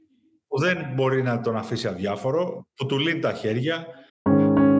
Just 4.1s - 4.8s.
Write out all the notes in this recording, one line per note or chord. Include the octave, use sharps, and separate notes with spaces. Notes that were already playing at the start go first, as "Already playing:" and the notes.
G#2 D#3 C#4
C#4